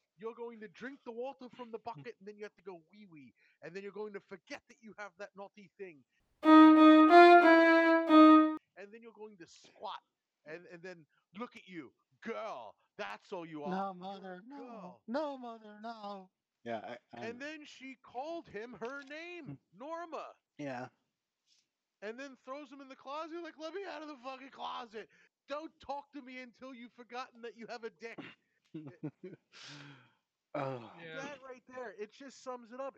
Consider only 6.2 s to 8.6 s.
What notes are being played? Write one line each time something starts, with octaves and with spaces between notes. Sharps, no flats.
D#4
D#4
F4
E4
D#4